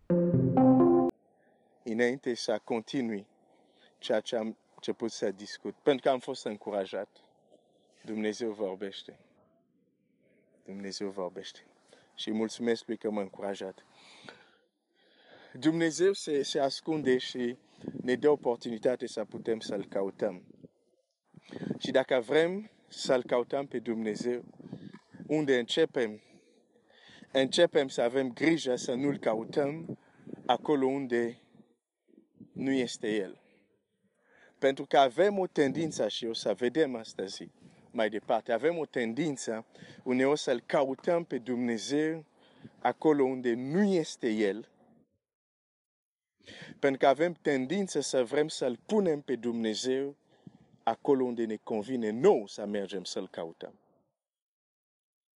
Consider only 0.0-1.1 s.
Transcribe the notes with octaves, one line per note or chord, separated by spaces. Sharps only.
F3
C3
C4
F4